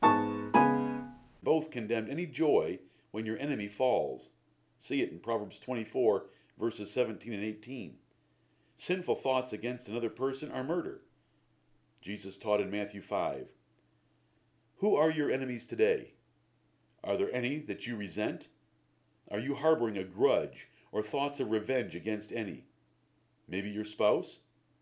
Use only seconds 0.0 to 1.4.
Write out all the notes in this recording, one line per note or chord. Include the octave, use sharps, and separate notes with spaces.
G#2 G#3 B3 A5 C#6
C#3 G#3 B3 G#5 B5